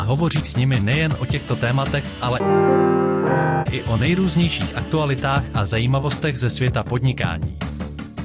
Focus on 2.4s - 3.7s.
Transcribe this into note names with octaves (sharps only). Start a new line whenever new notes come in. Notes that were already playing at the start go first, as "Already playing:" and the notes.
Already playing: G2 D#3 G4
F4
C4
F2 C3 D#3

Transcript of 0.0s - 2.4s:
hovoří s nimi nejen o těchto tématech, ale